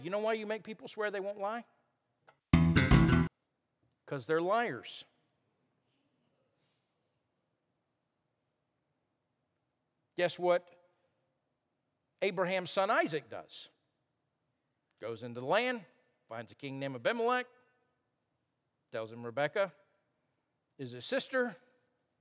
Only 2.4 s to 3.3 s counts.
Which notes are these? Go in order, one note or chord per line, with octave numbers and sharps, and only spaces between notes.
E2
F#2 C3
A1 C3 E3
E2 B2